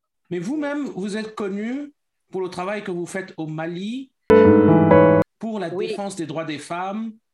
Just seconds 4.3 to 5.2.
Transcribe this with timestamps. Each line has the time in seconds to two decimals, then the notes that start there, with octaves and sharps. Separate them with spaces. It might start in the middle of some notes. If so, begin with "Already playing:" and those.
Already playing: G2 A3 A4 B4
4.45 G#2
4.68 E3
4.91 G#2 B4 C#5